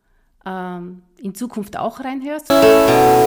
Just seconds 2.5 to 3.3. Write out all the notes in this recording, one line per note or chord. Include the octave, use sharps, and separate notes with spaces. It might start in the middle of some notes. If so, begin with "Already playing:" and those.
Already playing: C#4 E4
A3
B2